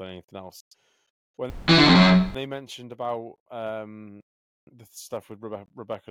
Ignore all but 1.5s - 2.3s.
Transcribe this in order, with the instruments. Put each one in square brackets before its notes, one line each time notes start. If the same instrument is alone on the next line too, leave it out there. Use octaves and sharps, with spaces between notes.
[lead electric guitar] E3
D3
F2
F#2